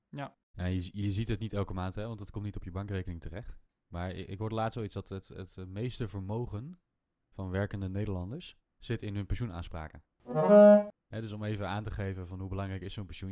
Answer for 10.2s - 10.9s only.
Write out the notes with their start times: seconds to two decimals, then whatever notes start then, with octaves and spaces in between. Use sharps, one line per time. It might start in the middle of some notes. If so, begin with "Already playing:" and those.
10.28 B2
10.34 D#3
10.41 F#3
10.48 G#3